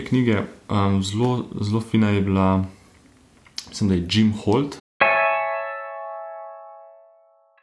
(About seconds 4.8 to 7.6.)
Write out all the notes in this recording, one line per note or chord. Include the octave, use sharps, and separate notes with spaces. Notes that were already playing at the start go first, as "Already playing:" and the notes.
C#5 E5 G#5 A5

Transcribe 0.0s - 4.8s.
knjige. Um, zelo, zelo fina je bila, mislim, da je Jim Holt,